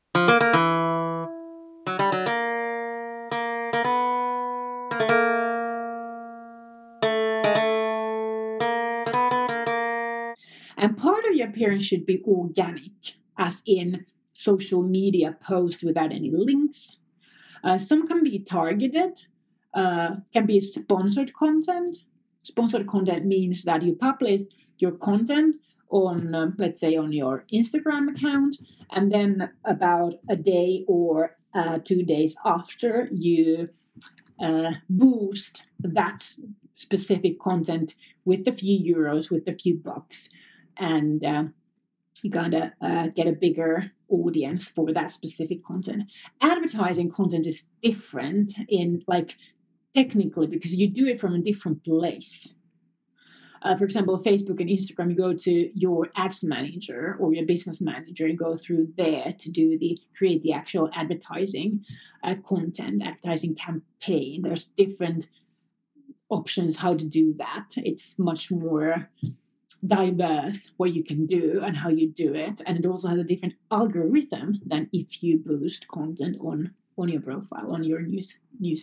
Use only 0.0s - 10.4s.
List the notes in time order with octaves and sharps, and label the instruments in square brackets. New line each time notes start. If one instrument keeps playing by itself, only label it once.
[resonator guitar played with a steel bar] F3
A#3
A#3
E3
F#3
G3
F#3
A#3
A#3
A#3
B3
A#3
A3
A#3
A3
G#3
A3
A#3
A#3
B3
B3
A#3
A#3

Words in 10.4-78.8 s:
And part of your appearance should be organic, as in social media posts without any links. Uh, some can be targeted, uh, can be sponsored content. Sponsored content means that you publish your content on, uh, let's say, on your Instagram account, and then about a day or uh, two days after, you uh, boost that specific content with a few euros, with a few bucks, and uh, you gotta uh, get a bigger audience for that specific content. Advertising content is different in like technically because you do it from a different place. Uh, for example, Facebook and Instagram, you go to your ads manager or your business manager, you go through there to do the create the actual advertising uh, content, advertising campaign. There's different options how to do that. It's much more diverse what you can do and how you do it, and it also has a different algorithm than if you boost content on on your profile on your news news